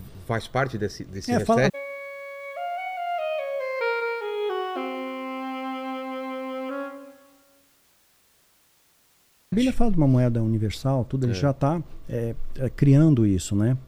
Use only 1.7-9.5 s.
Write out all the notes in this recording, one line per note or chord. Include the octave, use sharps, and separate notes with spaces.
C#5
F5
F#5
F5
D#5
C#5
C5
A#4
A#4
G#4
F#4
C4
C#4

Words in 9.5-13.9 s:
Bíblia fala de uma moeda universal, tudo, ele É. já está criando isso, né?